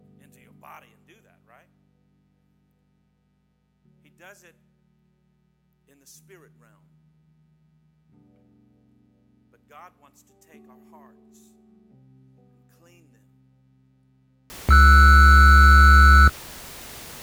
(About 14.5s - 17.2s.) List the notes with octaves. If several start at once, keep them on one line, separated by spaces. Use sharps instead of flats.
C#2 E6 F#6